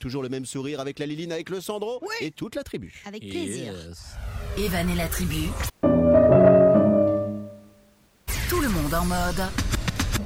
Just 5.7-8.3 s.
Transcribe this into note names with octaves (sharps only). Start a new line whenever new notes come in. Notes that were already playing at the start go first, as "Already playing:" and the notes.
E2 D5
D#5
C#3 F#3 E5
D#5
G#2 D5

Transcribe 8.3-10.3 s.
tout le monde en mode.